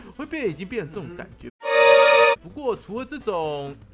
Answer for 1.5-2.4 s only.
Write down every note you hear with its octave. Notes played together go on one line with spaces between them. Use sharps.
A#4 C#5 D5 D#6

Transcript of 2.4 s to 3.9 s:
不过除了这种